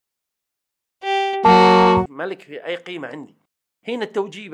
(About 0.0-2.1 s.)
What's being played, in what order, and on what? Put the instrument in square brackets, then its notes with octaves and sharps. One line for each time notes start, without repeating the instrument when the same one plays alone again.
[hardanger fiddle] G4
[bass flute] F#3 [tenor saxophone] A#3 [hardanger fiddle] F#4 [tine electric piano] A5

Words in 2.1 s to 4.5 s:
ملك في أي قيمة عندي. هنا التوجيب